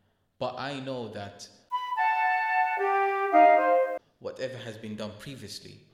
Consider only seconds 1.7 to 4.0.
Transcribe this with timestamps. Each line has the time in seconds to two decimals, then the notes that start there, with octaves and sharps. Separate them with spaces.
1.71 B5
1.96 F#5 A5
2.76 G4
3.32 D#4 F5
3.58 C5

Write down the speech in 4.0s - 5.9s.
whatever has been done previously.